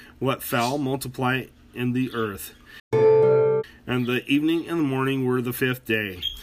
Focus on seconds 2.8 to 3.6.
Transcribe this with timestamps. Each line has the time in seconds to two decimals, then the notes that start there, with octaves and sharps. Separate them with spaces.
2.93 C3 A4
3.22 G3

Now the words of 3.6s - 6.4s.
And the evening and the morning were the fifth day.